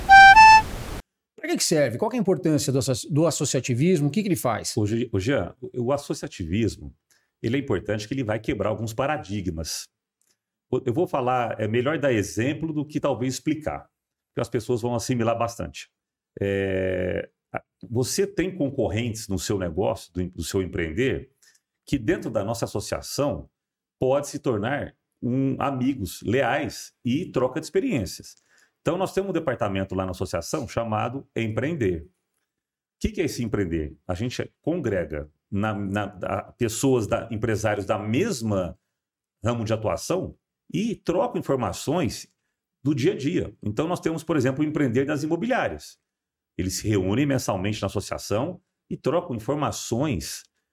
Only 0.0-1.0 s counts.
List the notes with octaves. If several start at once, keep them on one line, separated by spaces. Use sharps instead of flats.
G5
A5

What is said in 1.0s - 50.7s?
Para que, que serve? Qual que é a importância do, do associativismo? O que, que ele faz? Hoje, o Jean, o associativismo, ele é importante que ele vai quebrar alguns paradigmas. Eu vou falar, é melhor dar exemplo do que talvez explicar, porque as pessoas vão assimilar bastante. É, você tem concorrentes no seu negócio, do, do seu empreender, que dentro da nossa associação pode se tornar um, amigos leais e troca de experiências. Então, nós temos um departamento lá na associação chamado Empreender. O que, que é esse empreender? A gente congrega na, na- da- pessoas, da, empresários da mesma ramo de atuação e trocam informações do dia a dia. Então, nós temos, por exemplo, o empreender das imobiliárias. Eles se reúnem mensalmente na associação e trocam informações